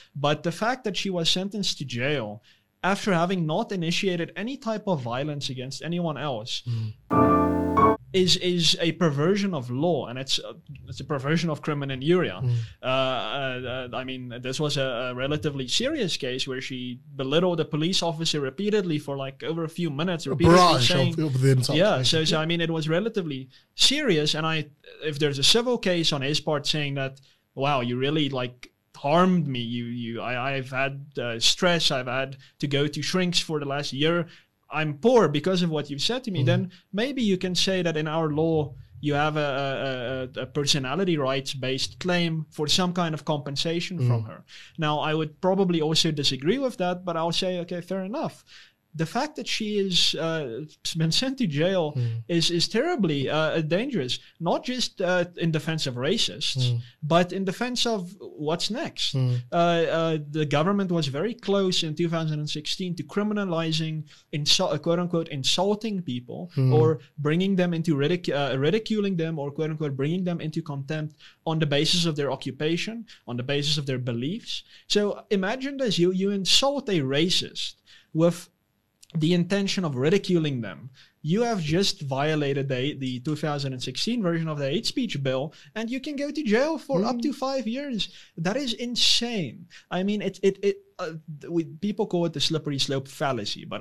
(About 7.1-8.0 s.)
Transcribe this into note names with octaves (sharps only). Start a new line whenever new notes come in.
F2 F3 A3 D4 D6
D6
F3 A3 D4 C#6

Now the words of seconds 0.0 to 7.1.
But the fact that she was sentenced to jail after having not initiated any type of violence against anyone else mm